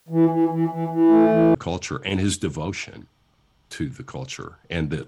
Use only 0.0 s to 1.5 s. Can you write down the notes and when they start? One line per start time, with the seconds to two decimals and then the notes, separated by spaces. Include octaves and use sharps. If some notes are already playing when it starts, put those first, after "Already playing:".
0.09 E3
0.29 E3
0.48 E3
0.68 E3
0.88 E3
1.08 A3
1.28 E3